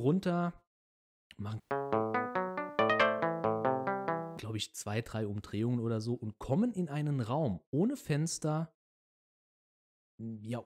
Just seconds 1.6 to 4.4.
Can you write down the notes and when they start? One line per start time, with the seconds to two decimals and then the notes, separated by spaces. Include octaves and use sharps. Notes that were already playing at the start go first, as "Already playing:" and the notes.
1.71 C#3
1.93 A2
2.14 B3
2.35 F#3
2.58 D4
2.79 A2 D5
2.90 D#5
3.00 A3 C5 D5
3.22 E3
3.44 A2
3.65 C3
3.87 G3
4.08 E3